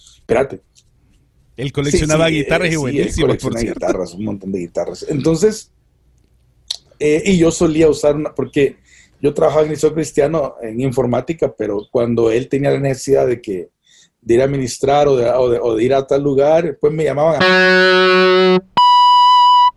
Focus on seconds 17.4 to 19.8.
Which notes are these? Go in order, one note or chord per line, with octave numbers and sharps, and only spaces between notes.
F#3
B5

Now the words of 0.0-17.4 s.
espérate. Él coleccionaba guitarras y buenísimas, por guitarras, un montón de guitarras. Entonces, eh, y yo solía usar una, porque yo trabajaba en el Liceo Cristiano en informática, pero cuando él tenía la necesidad de que de ir a administrar o de, o de, ir a tal lugar, pues me llamaban